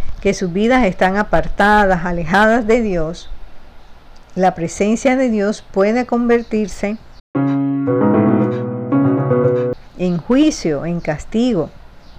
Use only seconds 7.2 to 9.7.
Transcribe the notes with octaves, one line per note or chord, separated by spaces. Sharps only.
C#3 C#4
B2 B3
G#2 G#3
A2 A3
B2 B3
B2 B3
C#3 C#4
B2 B3
C#3 C#4
B2 B3
B2 B3